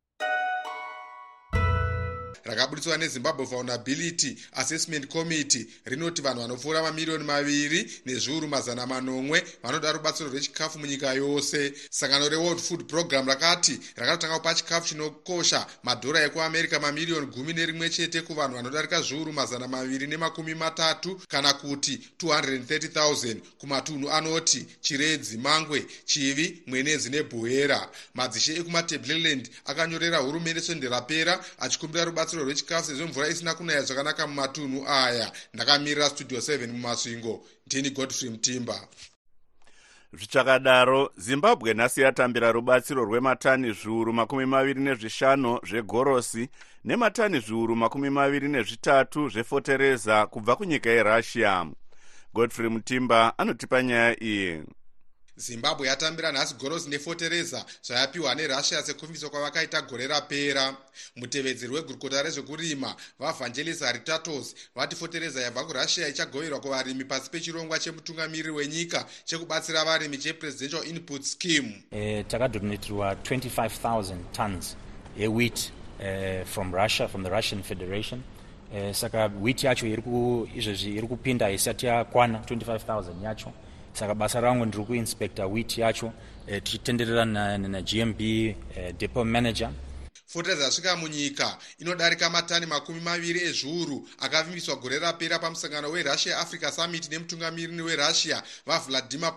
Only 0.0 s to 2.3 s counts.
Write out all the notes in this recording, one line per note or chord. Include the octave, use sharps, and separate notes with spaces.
D#5 F#5
B5 C#6
F2 A#2 B4 E5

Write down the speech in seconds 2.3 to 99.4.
rakaburitswa nezimbabwe vulnerability assessment committee rinoti vanhu vanopfuura mamiriyoni maviri nezviuru mazana manomwe vanoda rubatsiro rwechikafu munyika yose. Sangano reworld food program rakati rakatotanga kupa chikafu chinokosha. Madhora ekuamerica mamiriyoni gumi nerimwe chete kuvanhu vanodarika zviuru mazana maviri nemakumi matatu kana kuti 230 000 kumatunhu anoti chiredzi mangwe chivi mwenezi nebhuera madzishe ekumatableland akanyorera hurumende swende rapera achikumbira rubatsiro rwechikafu sezvo mvura isina kunaya zvakanaka mumatunhu aya. Ndakamirira studio 7 mumasvingo. Ndini godfrey mutimba zvichakadaro zimbabwe nhasi yatambira rubatsiro rwematani zviuru makumi maviri nezvishanu zvegorosi nematani zviuru makumi maviri nezvitatu zvefotereza kubva kunyika yerussia. Godfrey mutimba anotipa nyaya iyi zimbabwe yatambira nhasi gorosi nefotereza zvayapiwa nerussia sekumviswa kwavakaita gore rapera. Mutevedzeri wegurukota rezvekurima vavangelis haritatos vati fotereza yabva kurussia ichagoverwa kuvarimi pasi pechirongwa chemutungamiriri wenyika chekubatsira varimi chepresidential input scheme. Uh, takadonetirwa 25000 tons yewheat uh, from russia from the russian federation. Uh, saka wheat yacho izvezvi iri kupinda isati yakwana 25000 yacho saka basa rangu ndiri kuinspecta wheat yacho eh, tichitenderera nagmb eh, depo manager. Fotereza yasvika munyika inodarika matani makumi maviri ezviuru akavimbiswa gore rapera pamusangano werussia africa summit nemutungamiriri werussia vavladimir